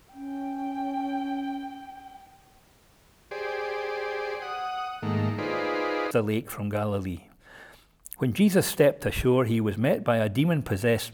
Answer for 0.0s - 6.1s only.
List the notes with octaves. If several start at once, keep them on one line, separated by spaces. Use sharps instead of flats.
C#4 G5
G4 G#4 C5 D5
F#5 D#6
G#2 D#3 A3 A#3
D#4 F4 G#4 B4 C5 D5